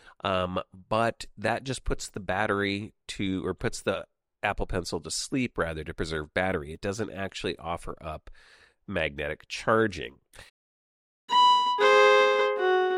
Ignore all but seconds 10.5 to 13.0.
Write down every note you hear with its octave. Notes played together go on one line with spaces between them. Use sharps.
B5
G#4 C5
F#4